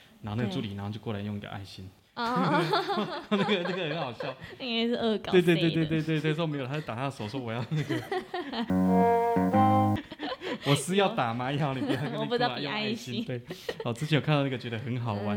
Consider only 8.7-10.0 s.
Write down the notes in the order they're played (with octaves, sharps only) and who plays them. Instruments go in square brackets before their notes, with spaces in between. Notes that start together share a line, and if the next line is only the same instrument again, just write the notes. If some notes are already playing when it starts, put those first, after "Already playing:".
Already playing: [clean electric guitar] F#2
[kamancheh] A#3
[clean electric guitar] F#2
[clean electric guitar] G#2 [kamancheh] C4